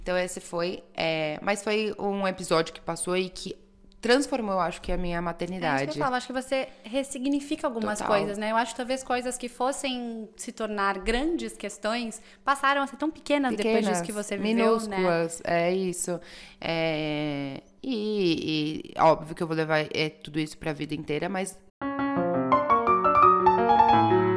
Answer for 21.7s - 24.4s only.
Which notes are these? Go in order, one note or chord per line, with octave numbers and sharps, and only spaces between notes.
C#4
C#4
F3
C3
D4 C6
A#3 C#6
F#3 D6
D4 E6
D6
F#3 D#6
F#3
A5
A#3
G#5
A#3 A5
A2 G#5
F#3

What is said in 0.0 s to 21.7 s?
Então esse foi. é, mas foi um episódio que passou e que transformou, eu acho que, a minha É isso maternidade. que eu falo, acho que você ressignifica algumas Total. coisas, né? Eu acho que talvez coisas que fossem se tornar grandes questões passaram a ser tão pequenas, depois disso que você viveu, né? minúsculas, é isso. É, e, e óbvio que eu vou levar é, tudo isso pra vida inteira, mas